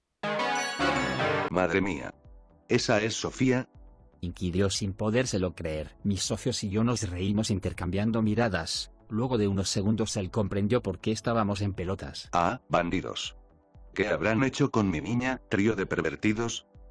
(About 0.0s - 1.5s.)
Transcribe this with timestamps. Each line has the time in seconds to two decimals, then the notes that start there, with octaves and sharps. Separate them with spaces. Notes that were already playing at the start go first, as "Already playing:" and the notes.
0.23 D#3 G#3
0.39 B3 C#4
0.55 C#5 F#6
0.79 D2 F3 C#4 E4 F#4
0.95 C2 C#5 A6
1.19 G2 D3 D#3 G3